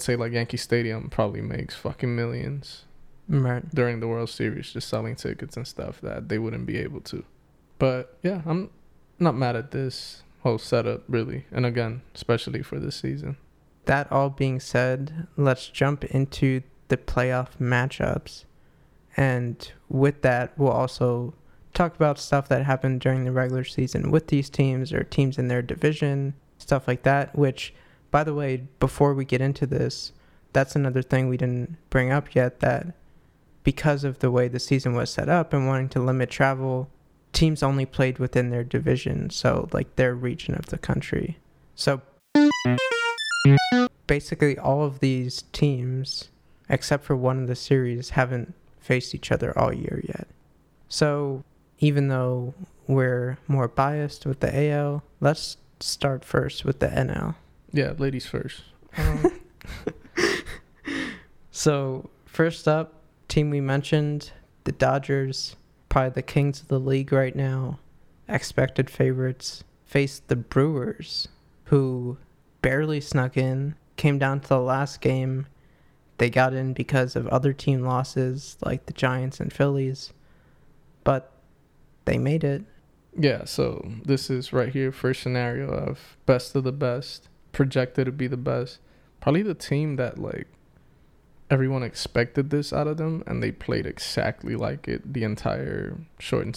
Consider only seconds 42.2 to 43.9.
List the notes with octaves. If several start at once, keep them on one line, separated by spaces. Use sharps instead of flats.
D4
B5
B2
C5
A#4
A6
F6
C#3
F#5
B3